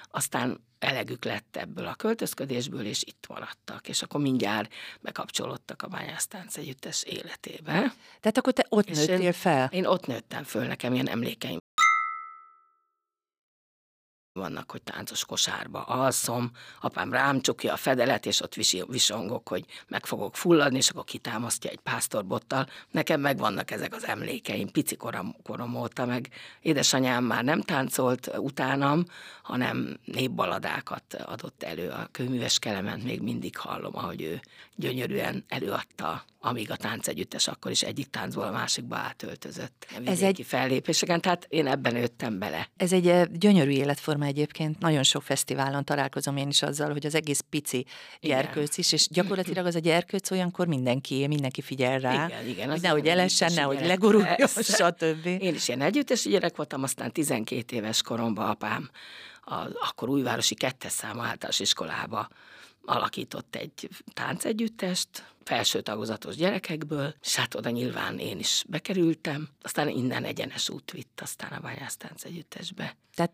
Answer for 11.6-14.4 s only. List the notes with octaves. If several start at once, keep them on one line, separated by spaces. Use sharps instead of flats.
D#6 E6 B6 C7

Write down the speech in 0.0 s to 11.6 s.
aztán elegük lett ebből a költözködésből, és itt maradtak, és akkor mindjárt bekapcsolódtak a bányásztánc együttes életébe. Tehát akkor te ott és nőttél én, fel? Én ott nőttem föl, nekem ilyen emlékeim